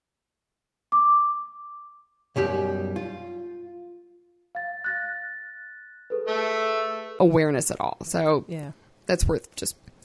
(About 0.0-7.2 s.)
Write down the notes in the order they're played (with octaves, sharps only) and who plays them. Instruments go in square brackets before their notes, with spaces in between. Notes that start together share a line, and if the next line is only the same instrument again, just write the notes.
[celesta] D6
[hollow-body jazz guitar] B1 F#2 G3 G4
F4
[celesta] F5 A6
F#6 A6 A#6
G#4 A4 B4
[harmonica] A3 E5